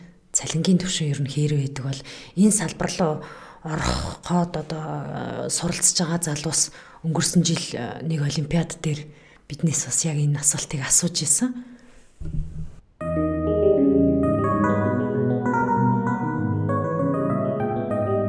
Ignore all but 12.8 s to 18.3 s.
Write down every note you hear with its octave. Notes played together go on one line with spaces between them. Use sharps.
E2 D#5
D#3
E2
G#3
G3
C#3
E2
E3
G#2 D#5
G3
C#5
G#2
B4
B3
B2
G#3
B2
B3
B2 B4
A#4
G3
A#4
B2
A#3
B3 B4
D#3
G#2
G#3
B3 C#5
E3 B4
C#3 C#5
G3 D#5
A#2 E5
G#3
A#2 G5
B3
G#2 D#5
G3